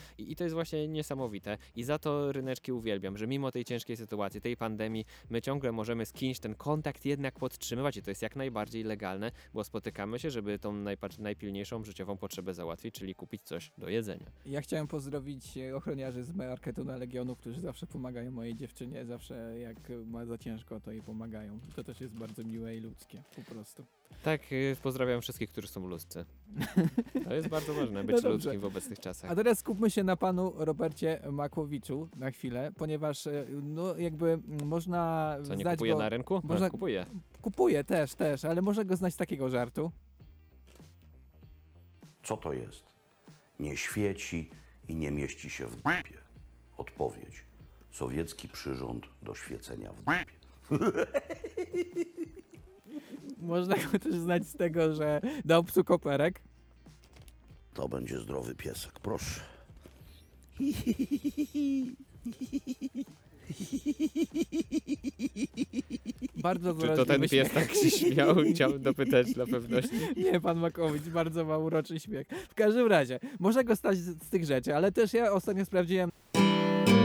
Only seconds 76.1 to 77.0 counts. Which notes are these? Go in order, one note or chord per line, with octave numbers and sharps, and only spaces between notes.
E3 G3 D4
A2 G3 A#3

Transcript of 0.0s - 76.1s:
I, I to jest właśnie niesamowite. I za to ryneczki uwielbiam, że mimo tej ciężkiej sytuacji, tej pandemii, my ciągle możemy z kimś ten kontakt jednak podtrzymywać i to jest jak najbardziej legalne. Oryginalne, bo spotykamy się, żeby tą najpilniejszą życiową potrzebę załatwić, czyli kupić coś do jedzenia. Ja chciałem pozdrowić e, ochroniarzy z marketu na Legionów, którzy zawsze pomagają mojej dziewczynie, zawsze jak ma za ciężko, to jej pomagają. To też jest bardzo miłe i ludzkie, po prostu. Tak, y, pozdrawiam wszystkich, którzy są ludzcy. To jest bardzo ważne, być No ludzkim w obecnych czasach. A teraz skupmy się na panu Robercie Makłowiczu na chwilę, ponieważ e, no jakby można Co, nie znać kupuje go... na rynku? Można... No, kupuje. Kupuje też, też, ale może go znać z takiego żartu. Co to jest? Nie świeci i nie mieści się w dupie. Odpowiedź. Sowiecki przyrząd do świecenia w dupie. Można go też znać z tego, że dał psu koperek. To będzie zdrowy piesek, proszę. Bardzo Czy to ten pies tak się śmiał? Chciałem dopytać dla pewności. Nie, pan Makowicz, bardzo ma uroczy śmiech. W każdym razie, może go stać z, z tych rzeczy, ale też ja ostatnio sprawdziłem